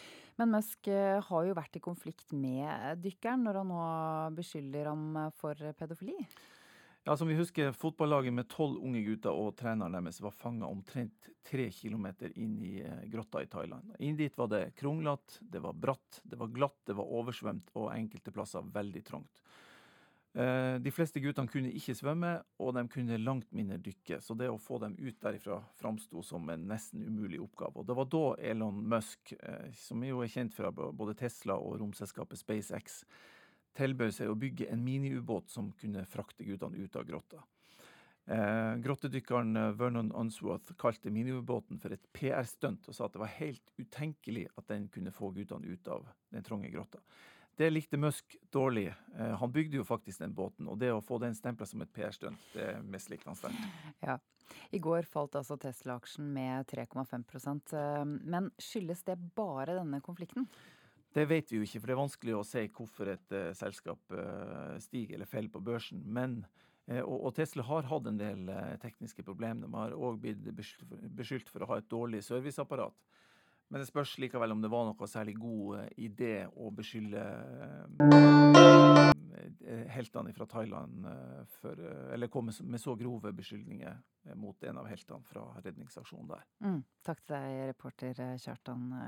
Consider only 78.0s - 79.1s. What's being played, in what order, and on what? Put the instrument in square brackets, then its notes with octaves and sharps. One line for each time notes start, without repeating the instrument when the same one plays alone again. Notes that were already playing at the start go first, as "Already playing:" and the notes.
Already playing: [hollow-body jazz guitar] D3
[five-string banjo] D4
F4 C5 E5
D4